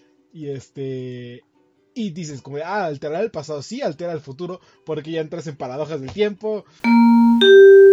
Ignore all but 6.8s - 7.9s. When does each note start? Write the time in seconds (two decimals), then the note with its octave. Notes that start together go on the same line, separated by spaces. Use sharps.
6.84 A#3
7.41 G4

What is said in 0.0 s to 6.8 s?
y este y dices como ah alterar el pasado sí altera el futuro porque ya entras en paradojas del tiempo